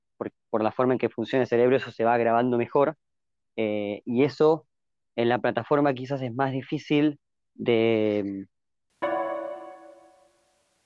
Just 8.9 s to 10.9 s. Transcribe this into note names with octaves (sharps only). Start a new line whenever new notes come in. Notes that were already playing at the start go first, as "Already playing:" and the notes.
E4 F4 C#5 D5 F#5